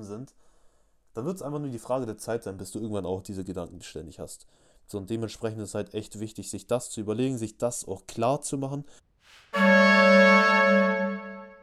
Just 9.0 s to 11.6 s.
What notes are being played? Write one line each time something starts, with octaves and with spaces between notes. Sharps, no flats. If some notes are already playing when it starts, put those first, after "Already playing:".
G3 A3 A4 C#5